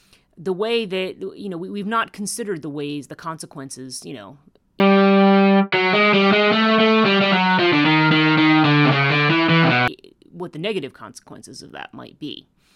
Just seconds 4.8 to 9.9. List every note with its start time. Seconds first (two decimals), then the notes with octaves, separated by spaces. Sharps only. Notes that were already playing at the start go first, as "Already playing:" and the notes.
Already playing: G3
5.74 F#3
5.93 G#3
6.14 G3
6.33 G#3
6.53 A3
6.80 A3
7.06 G3
7.22 G3
7.32 F#3
7.59 F3
7.73 D3
7.86 D#3
8.12 D#3
8.38 D#3
8.64 D3
8.85 C3
8.91 C#3
9.10 D3
9.30 E3
9.50 E3
9.64 C3
9.70 B2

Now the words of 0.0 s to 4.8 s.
the way that, you know, we, we've not considered the ways, the consequences, you know,